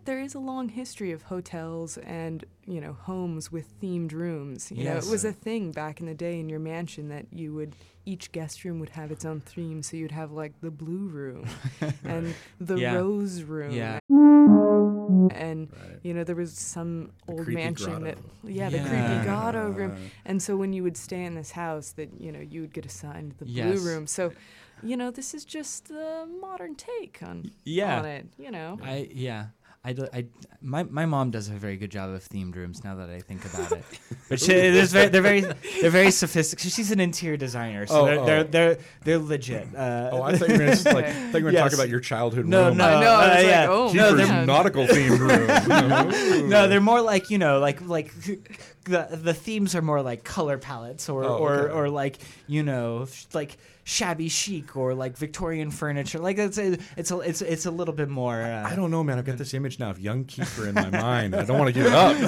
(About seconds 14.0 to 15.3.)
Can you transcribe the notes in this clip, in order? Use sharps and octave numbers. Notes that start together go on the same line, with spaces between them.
C#4
D4
G#3
F#3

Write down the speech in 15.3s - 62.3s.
and Right. you know there was some old creepy mansion that grotto. yeah, the creepy grotto room. Right. And so when you would stay in this house, that you know you would get assigned the Yes. blue room. So. You know, this is just the modern take on Yeah. on it. You know, I yeah. I, do- I, my, my mom does a very good job of themed rooms now that I think about it. But she, there's very, they're very they're very sophisticated. She's an interior designer, so Oh, they're, oh. they're they're they're legit. Uh, Oh, I thought you were going to like, I thought you were going to Yes. talk about your childhood No, room. no, I know, I was uh, like, yeah. oh, no, they're, nautical themed room. no, they're more like you know, like like the the themes are more like color palettes or Oh, or, okay. or like you know like shabby chic or like Victorian furniture. Like it's a, it's a, it's it's a little bit more. Uh, I don't know, man. I've got this image now of young Kiefer in my mind. I don't want to give it up.